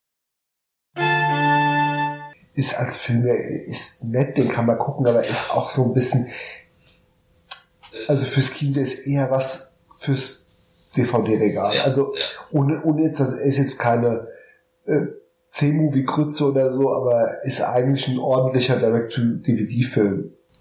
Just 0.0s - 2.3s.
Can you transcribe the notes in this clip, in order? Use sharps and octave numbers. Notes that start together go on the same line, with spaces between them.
D3 F4 A5
D4 A5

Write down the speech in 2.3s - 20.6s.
ist als Film, ist nett, den kann man gucken, aber ist auch so ein bisschen, also fürs Kind ist eher was fürs DVD-Regal. Ja, also ja. ohne, ohne jetzt, das ist jetzt keine äh, C-Movie-Grütze oder so, aber ist eigentlich ein ordentlicher Direct-to-DVD-Film.